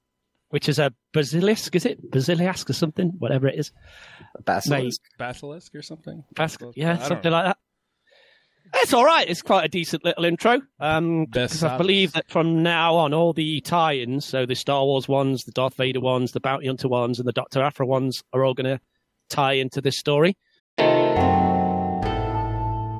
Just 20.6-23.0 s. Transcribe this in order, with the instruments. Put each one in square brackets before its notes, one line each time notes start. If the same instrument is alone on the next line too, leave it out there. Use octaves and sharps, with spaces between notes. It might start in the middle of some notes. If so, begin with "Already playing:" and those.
[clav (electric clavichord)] C3 D#3 A3 [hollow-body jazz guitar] F4 G#4
[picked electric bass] F#2 [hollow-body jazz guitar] F#3 C4 [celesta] F#5 G5
[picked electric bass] G#1 [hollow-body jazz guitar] A2 A4
[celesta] A5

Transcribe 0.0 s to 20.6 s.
which is a basilisk, is it? Basilisk or something, whatever it is. Basilisk. Basilisk or something. Basilisk, yeah, something know. like that. It's all right. It's quite a decent little intro. Um, because I believe that from now on, all the tie-ins, so the Star Wars ones, the Darth Vader ones, the Bounty Hunter ones, and the Doctor Aphra ones, are all going to tie into this story.